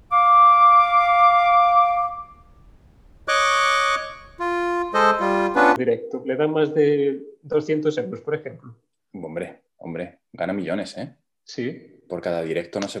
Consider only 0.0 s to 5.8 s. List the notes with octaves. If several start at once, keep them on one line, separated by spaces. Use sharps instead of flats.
F5 D6
C#5 D#5 C#6 D6 F#6
F4
G#3 A4 C5 D#5
G3 F4
B3 C#4 D4 F4 B4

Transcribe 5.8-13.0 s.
directo? ¿Le dan más de 200 euros, por ejemplo? Hombre, hombre, gana millones, ¿eh? Sí. Por cada directo no sé